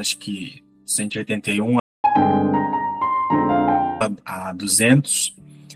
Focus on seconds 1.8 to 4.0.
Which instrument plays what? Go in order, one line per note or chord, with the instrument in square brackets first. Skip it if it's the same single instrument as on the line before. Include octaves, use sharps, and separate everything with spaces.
[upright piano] G#5
G2 D3 G#3 C4 G5
A#5
A#5
C6
F2 D3 G#3 C4 A#5
F5
G5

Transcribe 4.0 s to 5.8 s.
a, a 200,